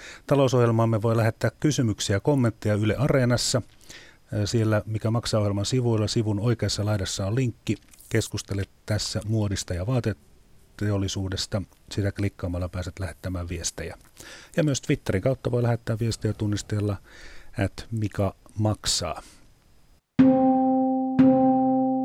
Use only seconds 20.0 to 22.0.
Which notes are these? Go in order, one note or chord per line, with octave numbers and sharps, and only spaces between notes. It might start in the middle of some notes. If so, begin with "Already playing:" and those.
C4
C4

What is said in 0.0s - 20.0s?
talousohjelmaamme voi lähettää kysymyksiä ja kommentteja Yle Areenassa. Siellä Mikä maksaa ohjelman sivuilla sivun oikeassa laidassa on linkki. Keskustele tässä muodista ja vaateteollisuudesta. Sitä klikkaamalla pääset lähettämään viestejä. Ja myös Twitterin kautta voi lähettää viestejä tunnisteella, että mikä maksaa.